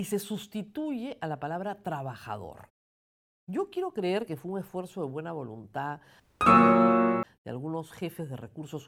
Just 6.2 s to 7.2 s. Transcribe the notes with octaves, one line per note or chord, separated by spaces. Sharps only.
D#6
A#2 F#3 A#3 C#6 E6